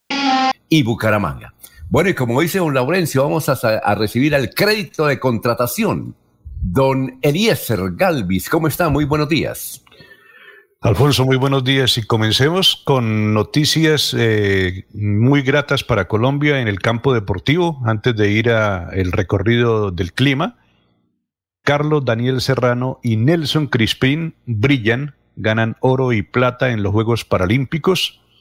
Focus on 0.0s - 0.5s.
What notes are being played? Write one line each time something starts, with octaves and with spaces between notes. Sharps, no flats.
C#4
C4